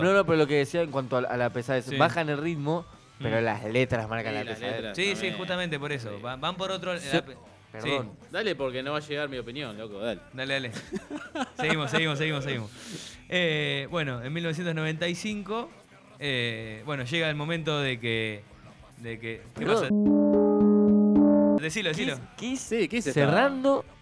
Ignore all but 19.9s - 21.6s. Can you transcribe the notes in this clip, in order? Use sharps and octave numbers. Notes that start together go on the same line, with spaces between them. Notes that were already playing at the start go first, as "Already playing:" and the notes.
Already playing: G#3
D4
G#4
G#3
G#3
D4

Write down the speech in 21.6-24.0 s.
Decilo, decilo. Kiss- Kiss Sí, Kiss cerrando,